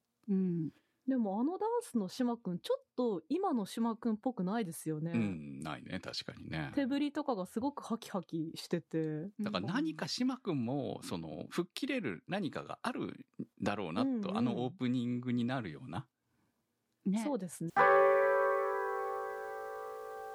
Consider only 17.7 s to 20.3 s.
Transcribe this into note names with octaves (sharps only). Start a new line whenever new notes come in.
G4 A4 B4 C#5